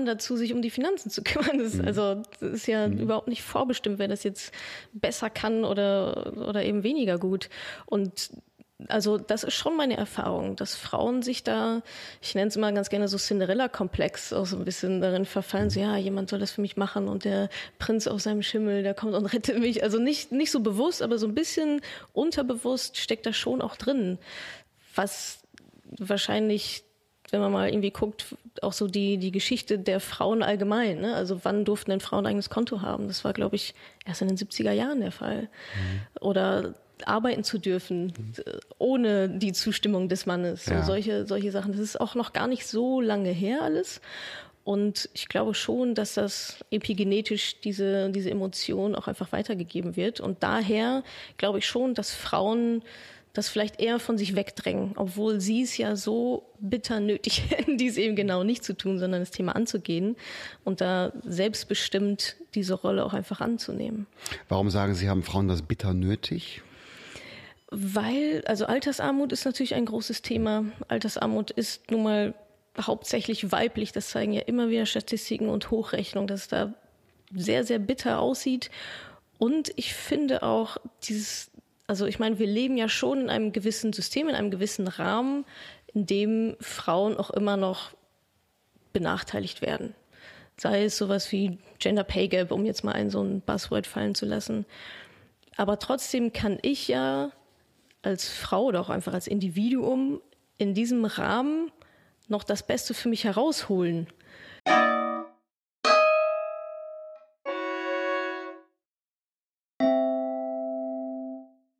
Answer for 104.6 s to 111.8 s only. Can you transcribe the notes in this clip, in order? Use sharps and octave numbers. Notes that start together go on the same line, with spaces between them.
A#3 E4 D5 D#5 F#5
D#5 E5 G#5
E4 F#4 C#5
C4 E5